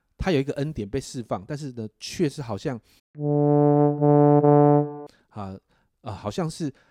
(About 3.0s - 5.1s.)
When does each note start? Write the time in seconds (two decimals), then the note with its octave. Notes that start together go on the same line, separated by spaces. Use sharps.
3.18 D3
4.00 D3
4.42 D3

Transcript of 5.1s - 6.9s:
啊啊，好像是